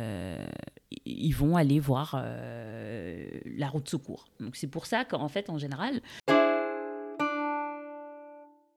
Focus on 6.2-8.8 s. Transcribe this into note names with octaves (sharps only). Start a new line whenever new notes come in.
D4 E4 G#4 C5
D4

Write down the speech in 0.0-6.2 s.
Ils vont aller voir la route de secours. Donc c'est pour ça qu'en fait, en général,